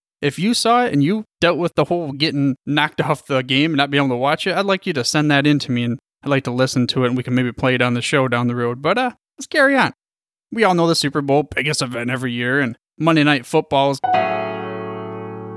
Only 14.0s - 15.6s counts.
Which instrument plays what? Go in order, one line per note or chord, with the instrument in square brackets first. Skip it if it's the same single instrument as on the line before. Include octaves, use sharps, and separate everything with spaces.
[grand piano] F#5
[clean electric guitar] A2 F#3 A3 C#4 G#4 [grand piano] E5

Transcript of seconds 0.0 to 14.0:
if you saw it and you dealt with the whole getting knocked off the game and not being able to watch it, I'd like you to send that in to me and I'd like to listen to it and we can maybe play it on the show down the road. But uh, let's carry on. We all know the Super Bowl, biggest event every year, and Monday Night Football is